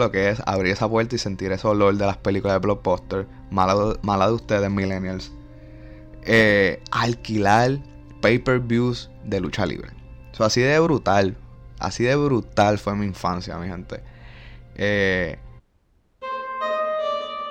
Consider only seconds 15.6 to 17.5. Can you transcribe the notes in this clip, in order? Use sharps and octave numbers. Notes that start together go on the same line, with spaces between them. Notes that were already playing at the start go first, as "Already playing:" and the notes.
C5
D#5
D5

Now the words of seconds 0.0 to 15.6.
lo que es abrir esa puerta y sentir ese olor de las películas de blockbuster. Mala, mala de ustedes, millennials. Eh, alquilar pay-per-views de lucha libre. So, así de brutal. Así de brutal fue mi infancia, mi gente. Eh,